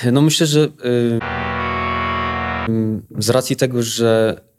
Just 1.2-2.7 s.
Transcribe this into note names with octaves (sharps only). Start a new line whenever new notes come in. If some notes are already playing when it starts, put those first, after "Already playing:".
Already playing: E2 B2 F#3 A#3 G4
F#4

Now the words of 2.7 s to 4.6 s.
z racji tego, że